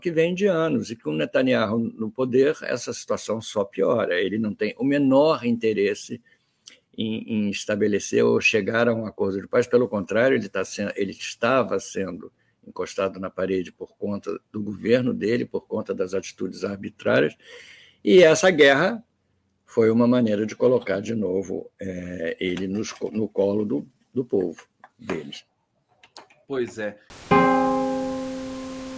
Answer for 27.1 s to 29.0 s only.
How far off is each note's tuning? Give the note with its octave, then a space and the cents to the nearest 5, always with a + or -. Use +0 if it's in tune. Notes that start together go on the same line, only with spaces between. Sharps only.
C4 +0 G#4 -30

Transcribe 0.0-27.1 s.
que vem de anos, e com Netanyahu no poder, essa situação só piora. Ele não tem o menor interesse em, em, estabelecer ou chegar a um acordo de paz, pelo contrário, ele, tá sendo, ele estava sendo encostado na parede por conta do governo dele, por conta das atitudes arbitrárias, e essa guerra foi uma maneira de colocar de novo é, ele nos, no colo do, do povo deles. Pois é,